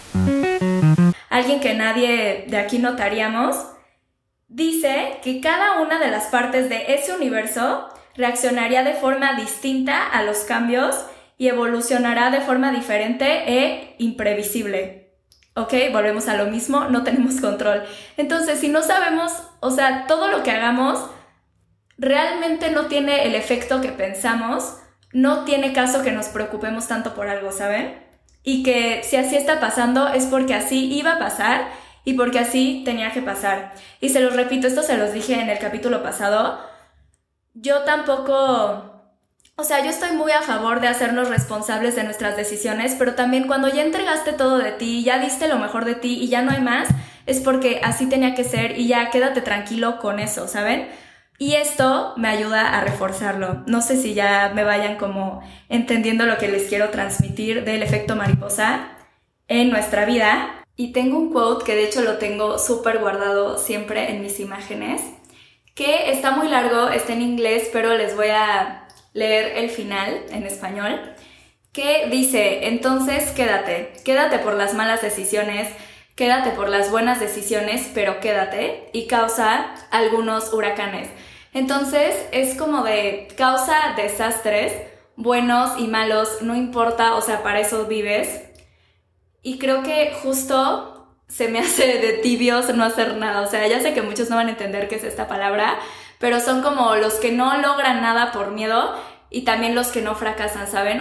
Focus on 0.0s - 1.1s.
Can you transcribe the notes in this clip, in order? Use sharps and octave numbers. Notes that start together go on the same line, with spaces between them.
F#2
C#4
F#4
F#3
D#3
F3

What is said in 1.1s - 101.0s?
alguien que nadie de aquí notaríamos, dice que cada una de las partes de ese universo reaccionaría de forma distinta a los cambios y evolucionará de forma diferente e imprevisible. ¿Ok? Volvemos a lo mismo, no tenemos control. Entonces, si no sabemos, o sea, todo lo que hagamos realmente no tiene el efecto que pensamos, no tiene caso que nos preocupemos tanto por algo, ¿saben? Y que si así está pasando es porque así iba a pasar y porque así tenía que pasar. Y se los repito, esto se los dije en el capítulo pasado, yo tampoco... O sea, yo estoy muy a favor de hacernos responsables de nuestras decisiones, pero también cuando ya entregaste todo de ti, ya diste lo mejor de ti y ya no hay más, es porque así tenía que ser y ya quédate tranquilo con eso, ¿saben? Y esto me ayuda a reforzarlo. No sé si ya me vayan como entendiendo lo que les quiero transmitir del efecto mariposa en nuestra vida. Y tengo un quote que de hecho lo tengo súper guardado siempre en mis imágenes, que está muy largo, está en inglés, pero les voy a leer el final en español, que dice, entonces quédate, quédate por las malas decisiones, quédate por las buenas decisiones, pero quédate y causa algunos huracanes. Entonces es como de causa desastres, buenos y malos, no importa, o sea, para eso vives. Y creo que justo se me hace de tibios no hacer nada. O sea, ya sé que muchos no van a entender qué es esta palabra, pero son como los que no logran nada por miedo y también los que no fracasan, ¿saben?